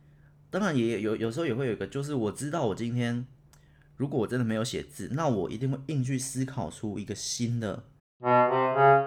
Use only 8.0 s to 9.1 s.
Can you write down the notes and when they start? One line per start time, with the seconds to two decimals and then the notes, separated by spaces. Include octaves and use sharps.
8.22 B2
8.48 C3
8.73 C#3